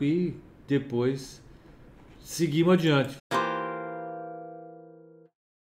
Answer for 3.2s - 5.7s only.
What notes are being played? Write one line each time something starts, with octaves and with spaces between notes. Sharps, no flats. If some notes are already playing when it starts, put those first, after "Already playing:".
E3 A#3 F4 G4 C5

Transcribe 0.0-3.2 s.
e depois seguimos adiante,